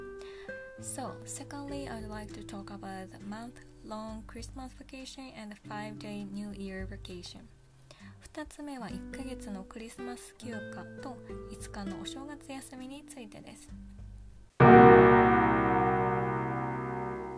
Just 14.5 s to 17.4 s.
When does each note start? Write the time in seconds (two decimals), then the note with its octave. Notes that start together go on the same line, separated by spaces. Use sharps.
14.60 C2 A#2 F#4 A#4 D6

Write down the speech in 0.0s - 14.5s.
So, secondly, I would like to talk about the month long Christmas vacation and the 5 day New Year vacation. 2つ目は1ヶ月のクリスマス休暇と 5日のお正月休みについてです